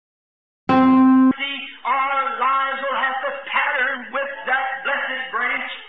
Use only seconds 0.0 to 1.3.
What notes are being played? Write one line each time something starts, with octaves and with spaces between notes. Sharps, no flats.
C4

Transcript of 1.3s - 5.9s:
see, our lives will have to pattern with that blessed branch.